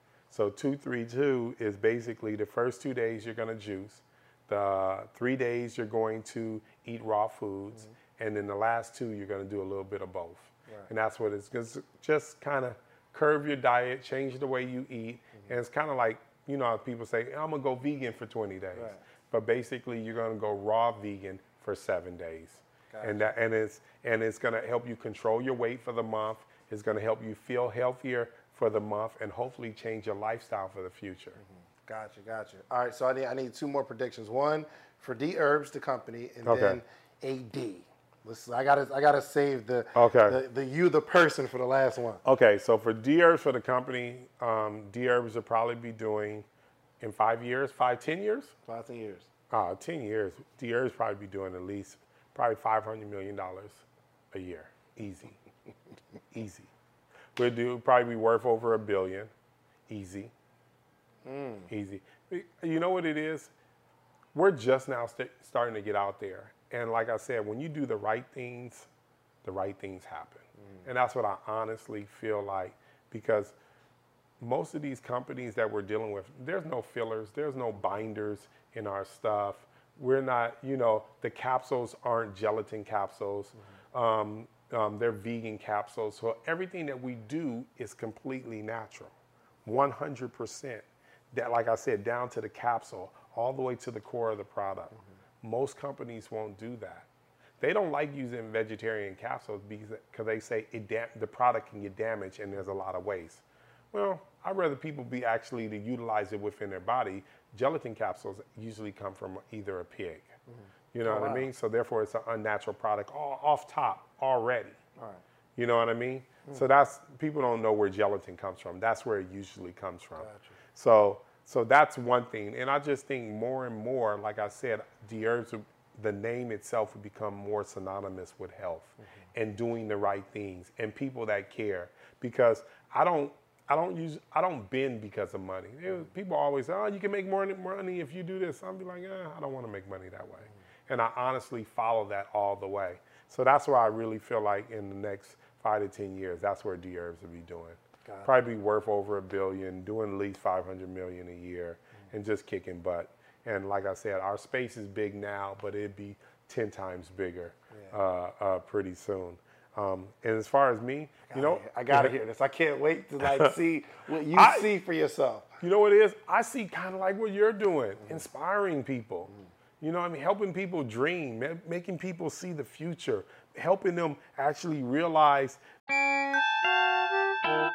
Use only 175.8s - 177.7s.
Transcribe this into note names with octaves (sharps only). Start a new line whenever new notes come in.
C#4 G#5 D7
A5 G6
F#4 F5
G4
D#3 E4 F4 G5